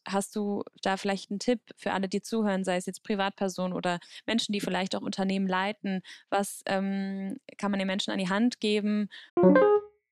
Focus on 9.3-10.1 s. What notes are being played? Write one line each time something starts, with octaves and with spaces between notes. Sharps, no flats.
F4
F#3
D4
C5
G#4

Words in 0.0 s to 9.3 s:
Hast du da vielleicht einen Tipp für alle, die zuhören, sei es jetzt Privatpersonen oder Menschen, die vielleicht auch Unternehmen leiten? Was ähm, kann man den Menschen an die Hand geben,